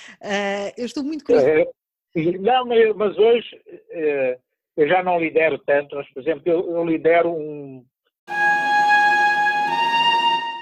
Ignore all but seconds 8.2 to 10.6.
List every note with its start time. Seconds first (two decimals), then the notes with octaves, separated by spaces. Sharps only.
8.31 G#5
9.70 A#5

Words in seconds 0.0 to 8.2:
Uh, eu estou muito curioso. Uh, não, mas hoje uh, eu já não lidero tanto, mas, por exemplo, eu, eu lidero um,